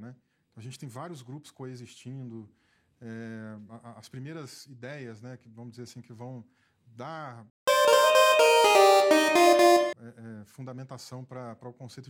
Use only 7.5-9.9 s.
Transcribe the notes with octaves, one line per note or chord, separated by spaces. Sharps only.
C5 D5
A#4
C5
D#5
C5
A#4 D#5
G#4
G4 D5
D#4 D#5
F4
D5
F4